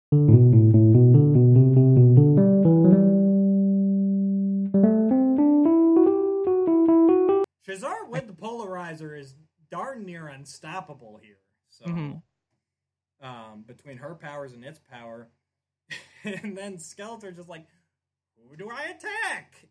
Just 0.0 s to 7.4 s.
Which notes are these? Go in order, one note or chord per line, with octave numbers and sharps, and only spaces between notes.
D3
A2
B2
A2
A2
B2
D3
B2
C3
C3
B2
D3
G3
E3
F#3
G3
G3
A3
C4
D4
E4
F#4
G4
F#4
E4
E4
F#4
G4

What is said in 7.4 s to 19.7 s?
Shazar with the polarizer is darn near unstoppable here. So Mhm. um, between her powers and its power, and then Skeletor just like, who do I attack?